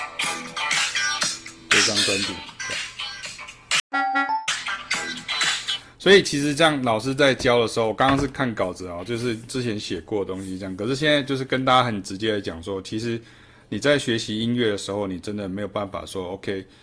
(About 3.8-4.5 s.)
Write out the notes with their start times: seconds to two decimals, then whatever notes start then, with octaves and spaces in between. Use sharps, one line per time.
3.94 C#4 G5
4.15 C#4
4.29 A5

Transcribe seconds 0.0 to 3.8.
这张专辑。